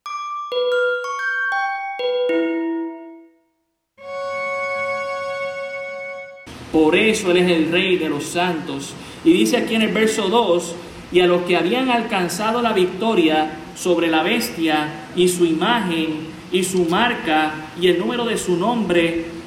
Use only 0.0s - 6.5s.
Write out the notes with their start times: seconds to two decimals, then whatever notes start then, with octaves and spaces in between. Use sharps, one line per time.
0.06 D6
0.52 B4
0.72 F6
1.04 C#6
1.19 G6
1.52 G5
1.99 B4
2.29 E4
4.02 C#5 F#5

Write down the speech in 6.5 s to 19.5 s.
Por eso Él es el Rey de los santos. Y dice aquí en el verso 2, y a los que habían alcanzado la victoria sobre la bestia y su imagen y su marca y el número de su nombre